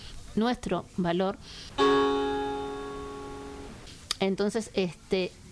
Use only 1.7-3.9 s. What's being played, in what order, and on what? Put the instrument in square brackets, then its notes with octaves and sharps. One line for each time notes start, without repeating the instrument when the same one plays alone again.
[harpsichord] C#4 F#4 G#4 A#4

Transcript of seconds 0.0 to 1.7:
nuestro valor,